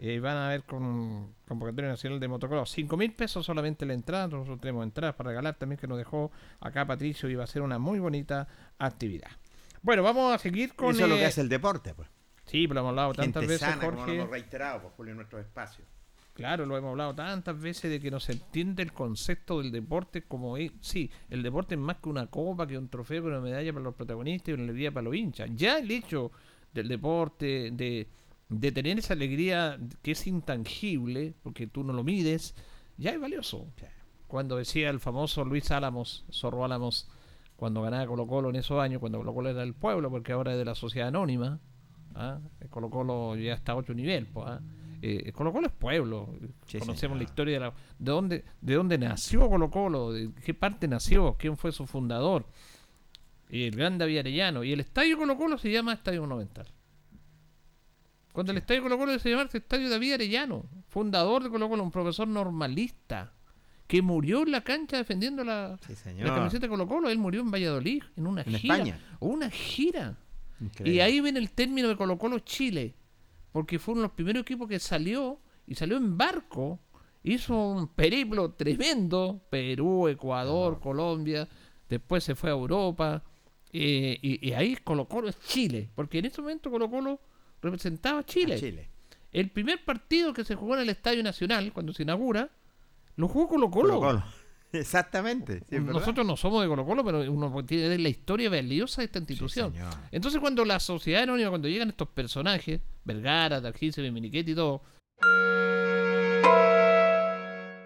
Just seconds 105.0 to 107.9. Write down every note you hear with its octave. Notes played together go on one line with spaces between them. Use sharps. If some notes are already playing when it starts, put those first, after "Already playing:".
F#3 A#4 C#5 F6
B4 C5 E5